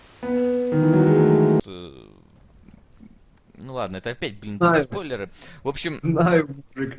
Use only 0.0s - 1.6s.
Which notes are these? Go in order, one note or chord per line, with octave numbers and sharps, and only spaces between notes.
B3
D#3
E3
F#3
G#3
A3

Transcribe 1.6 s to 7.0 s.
э, Ну ладно, это опять, блин, Знаю. спойлеры. В общем, Знаю, мужик.